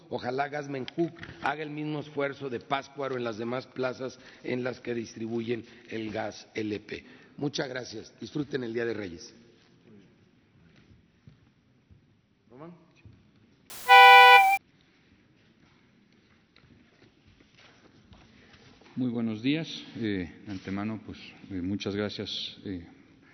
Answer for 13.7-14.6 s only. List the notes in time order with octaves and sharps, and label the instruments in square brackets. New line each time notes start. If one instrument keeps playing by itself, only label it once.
[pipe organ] B4 [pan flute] G5